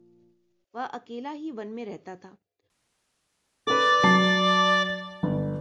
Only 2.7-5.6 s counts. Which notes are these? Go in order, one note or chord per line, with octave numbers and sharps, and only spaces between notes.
A4 B4 D5 D6
F#3 A5 C7
G1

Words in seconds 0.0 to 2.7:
वह अकेला ही वन में रहता था